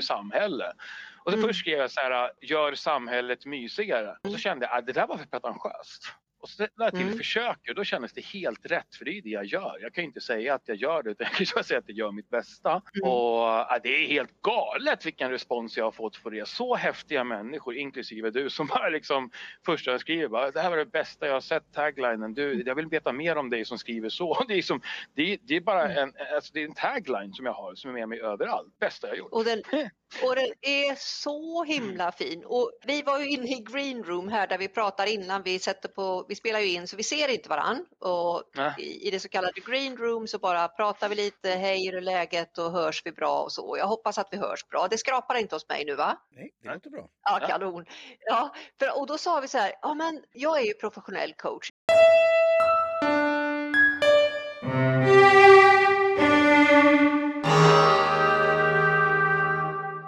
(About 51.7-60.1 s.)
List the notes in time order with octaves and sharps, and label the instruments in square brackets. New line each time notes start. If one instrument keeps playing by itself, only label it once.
[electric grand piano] E5
E6
D4
G#6
D5
[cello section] C3
G4
D4
[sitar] D#2 D#3 G#3 [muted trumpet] G4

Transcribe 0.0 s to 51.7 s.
samhälle. Och så mm. först skrev jag så här, gör samhället mysigare. Och så kände jag, att det där var för pretentiöst. Och så lade jag till mm. försöker och då kändes det helt rätt för det är det jag gör. Jag kan inte säga att jag gör det utan jag kan bara säga att jag gör mitt bästa. Mm. Och ja, det är helt galet vilken respons jag har fått på det. Så häftiga människor, inklusive du, som bara liksom första skriver bara, det här var det bästa jag har sett, taglinen. Du, jag vill veta mer om dig som skriver så. Det är, som, det, det är bara mm. en, alltså det är en tagline som jag har som är med mig överallt. Bästa jag gjort. Och den, Och den är så himla fin. Och vi var ju inne i green room här där vi pratar innan vi sätter på, vi spelar ju in så vi ser inte varann. Och i, i, det så kallade green room så bara pratar vi lite, hej hur är läget och hörs vi bra och så. Jag hoppas att vi hörs bra. Det skrapar inte hos mig nu va? Nej, det låter bra. Ja, kanon. Ja, för, och då sa vi så här, ja men jag är ju professionell coach.